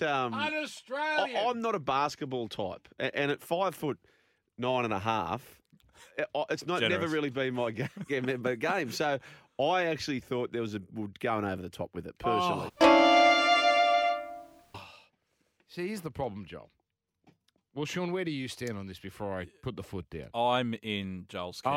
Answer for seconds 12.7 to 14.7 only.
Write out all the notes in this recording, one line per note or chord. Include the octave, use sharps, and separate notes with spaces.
C#4 D4 E4 D5 F5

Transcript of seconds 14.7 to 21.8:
Oh. See, here's the problem, Joel. Well, Sean, where do you stand on this before I put the foot down? I'm in Joel's camp.